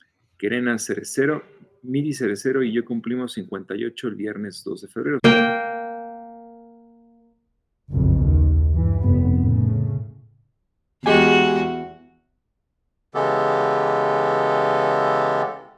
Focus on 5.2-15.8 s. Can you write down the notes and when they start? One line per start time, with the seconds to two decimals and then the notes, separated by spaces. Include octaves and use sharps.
5.24 A#3 G5
7.92 F#1 B1 F2 B2
8.25 D#2
8.71 G2 E3
9.04 F1 B3
9.39 A2 C#3
11.06 E2 G#3 F#4 G4 G#5
13.15 C#3 E3 G#3 B3 G4 A4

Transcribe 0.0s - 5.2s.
Querena Cerecero, Miri Cerecero y yo cumplimos 58 el viernes 2 de febrero.